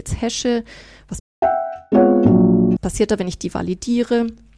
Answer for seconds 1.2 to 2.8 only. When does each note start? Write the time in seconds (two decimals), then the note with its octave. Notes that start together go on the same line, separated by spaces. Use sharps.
1.42 E5 F#5 G5
1.92 G#3 B3 C4 F4 C#5 F#5
2.25 A#1 F#3 F4